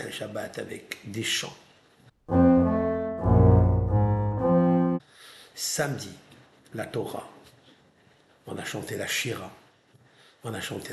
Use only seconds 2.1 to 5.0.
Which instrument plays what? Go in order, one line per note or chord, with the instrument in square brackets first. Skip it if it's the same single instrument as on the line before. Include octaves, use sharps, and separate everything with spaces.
[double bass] F2 C4
A3
A#1 F#2
G#2
F3 C4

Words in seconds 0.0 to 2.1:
un Shabbat avec des chants.